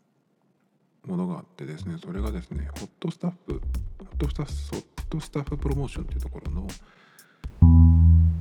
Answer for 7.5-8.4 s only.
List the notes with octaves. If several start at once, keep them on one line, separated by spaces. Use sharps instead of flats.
E2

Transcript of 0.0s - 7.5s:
ものがあってですねそれがですねホットスタッフホットスタッフトスタッフプロモーションっていうところの